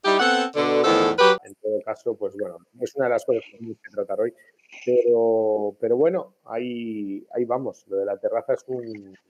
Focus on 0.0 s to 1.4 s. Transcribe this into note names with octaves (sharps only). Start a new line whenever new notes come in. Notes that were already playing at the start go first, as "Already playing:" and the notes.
G3 D#4 E4 G4
B3 C4 A4 F#5
B2 D3
E2 A2 D#3 F3 B3 A4
F#3 G4 B4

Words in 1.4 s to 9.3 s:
En todo caso, pues bueno, es una de las cosas que tenemos que tratar hoy. Pero, pero bueno, ahí, ahí vamos. Lo de la terraza es un,